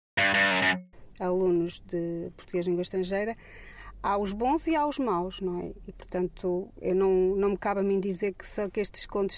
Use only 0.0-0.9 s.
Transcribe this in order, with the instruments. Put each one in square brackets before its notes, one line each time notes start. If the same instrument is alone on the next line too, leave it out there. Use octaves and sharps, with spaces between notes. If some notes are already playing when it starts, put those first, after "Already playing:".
[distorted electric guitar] G2
G2
F#2
F#2